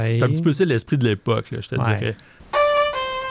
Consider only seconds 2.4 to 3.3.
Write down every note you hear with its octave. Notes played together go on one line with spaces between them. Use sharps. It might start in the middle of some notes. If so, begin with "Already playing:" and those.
D5
C5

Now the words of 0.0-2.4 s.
C'était un petit peu ça l'esprit de l'époque, je te dirais.